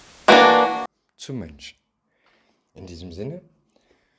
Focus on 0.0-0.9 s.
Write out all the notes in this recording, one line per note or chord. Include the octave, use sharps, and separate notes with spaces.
E3 A#3 D4 F#4